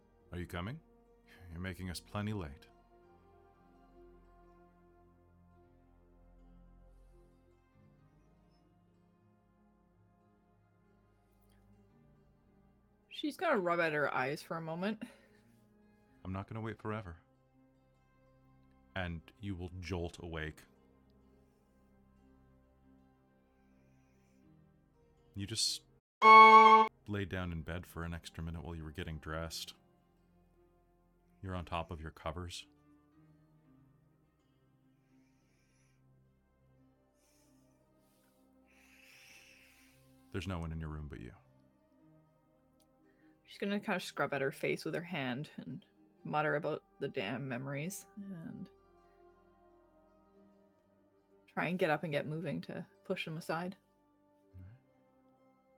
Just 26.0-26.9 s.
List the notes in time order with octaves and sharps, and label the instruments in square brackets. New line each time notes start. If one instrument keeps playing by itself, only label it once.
[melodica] A3 [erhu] C#6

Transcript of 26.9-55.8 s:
laid down in bed for an extra minute while you were getting dressed. You're on top of your covers. There's no one in your room but you. She's gonna kind of scrub at her face with her hand and mutter about the damn memories and try and get up and get moving to push them aside.